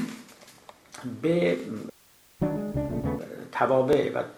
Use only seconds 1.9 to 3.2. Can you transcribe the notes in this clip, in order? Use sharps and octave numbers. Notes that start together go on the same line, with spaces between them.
D#3 F#3 D4
G#3
C#2 C#3 G#3 D4
F1 A#2 C#3 A3
D#2 C#3 A3 B3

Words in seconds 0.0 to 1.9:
به